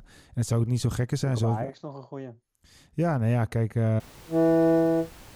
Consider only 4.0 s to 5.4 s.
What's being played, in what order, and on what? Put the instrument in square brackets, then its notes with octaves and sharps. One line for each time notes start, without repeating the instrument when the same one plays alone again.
[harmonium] E3